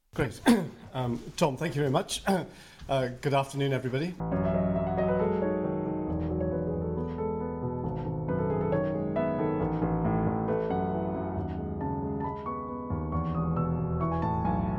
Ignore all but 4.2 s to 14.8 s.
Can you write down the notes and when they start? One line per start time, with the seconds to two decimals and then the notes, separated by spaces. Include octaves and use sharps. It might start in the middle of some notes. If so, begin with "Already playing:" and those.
Already playing: A1
4.32 F#2 C#5
4.45 E5
4.54 F#3 D#5
4.76 F#2 E5
4.87 F#5
4.97 F#3 D#5
5.08 B4
5.19 G#3 A4
5.42 D#4 C#5
5.64 D#3 C#5
5.86 D#3
6.08 E1
6.30 F#3
6.40 C#5
6.52 E1 B4
6.67 G#4
6.74 E1
6.81 A4
6.96 B3 A4
7.18 G#3 A4
7.40 B3
7.62 B2
7.84 G#1
8.06 G#1
8.28 F#2 B4
8.39 A4
8.50 F#2 G#4
8.61 A4
8.72 D#3 C#5
8.94 G#3
9.16 B3 E5
9.39 D#3 A4
9.60 A1
9.82 A1
10.05 A2
10.26 A1
10.48 A3 B4
10.70 F#2 F#5
10.92 E3
11.15 F#2
11.36 D#2
11.58 G#3
11.81 C#3 A5
12.02 G#3
12.20 A5
12.24 G#3 B5
12.46 B3 C#6
12.69 B3
12.90 D#2
13.12 E2 C#6
13.34 E1 D#6
13.56 B2 E6
13.78 E1
14.00 E3 C#6
14.11 G#5
14.22 A2 A5
14.44 B1 G#5